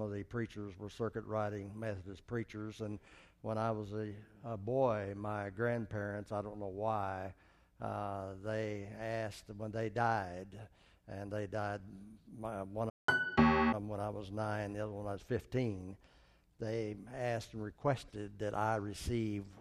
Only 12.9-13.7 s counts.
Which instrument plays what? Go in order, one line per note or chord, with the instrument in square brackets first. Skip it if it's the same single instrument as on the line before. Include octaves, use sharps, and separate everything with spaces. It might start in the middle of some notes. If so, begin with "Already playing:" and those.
[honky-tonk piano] F#6
D#2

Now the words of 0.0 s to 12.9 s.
of the preachers were circuit riding Methodist preachers. And when I was a, a boy, my grandparents, I don't know why, uh, they asked when they died, and they died, my, one